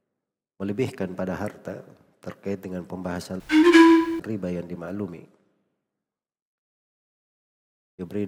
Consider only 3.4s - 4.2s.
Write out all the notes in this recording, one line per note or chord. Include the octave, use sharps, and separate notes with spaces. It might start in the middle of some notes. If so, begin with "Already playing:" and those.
D#4
F4
E4